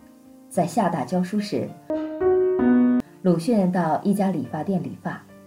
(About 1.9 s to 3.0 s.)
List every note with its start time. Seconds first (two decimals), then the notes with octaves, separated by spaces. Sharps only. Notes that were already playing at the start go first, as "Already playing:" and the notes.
Already playing: D#4
2.21 F#4
2.59 B3